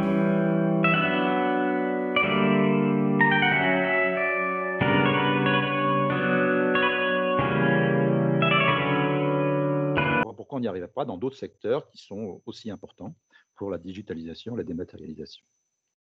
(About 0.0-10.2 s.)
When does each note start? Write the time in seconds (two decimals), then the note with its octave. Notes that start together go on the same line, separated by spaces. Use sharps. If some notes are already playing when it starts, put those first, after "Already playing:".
Already playing: E3 G3 C#4 G5
0.84 E5
0.94 F#3 B3 D4 F#5
2.16 D5
2.23 D3 G3 A#3 E5
3.21 A#5
3.31 G5
3.42 F#5
3.52 F#3 C#4 E5
3.85 E5
4.17 D5
4.81 C#3 G3 B3 D4 A#4
5.06 C#5
5.14 B4
5.46 C#5
5.54 B4
5.62 C#5
6.10 F#3 B3 D4
6.75 C#5
6.83 B4
6.89 C#5
7.39 C#3 E3 G3 A#3 C#4
8.42 E5
8.51 D5
8.60 C#5
8.68 D3 F#3 C#4 B4
9.97 E3 A#3 D4 B4